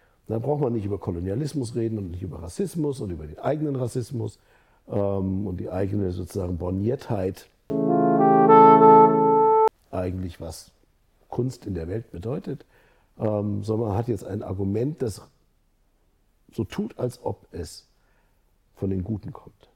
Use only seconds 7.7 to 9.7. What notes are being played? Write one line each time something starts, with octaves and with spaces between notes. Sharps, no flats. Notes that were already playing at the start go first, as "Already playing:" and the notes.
Already playing: C#3 E3 A3
F4
G4
A4
A4
A4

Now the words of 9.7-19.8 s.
eigentlich, was Kunst in der Welt bedeutet, ähm, sondern man hat jetzt ein Argument, das so tut, als ob es von den Guten kommt.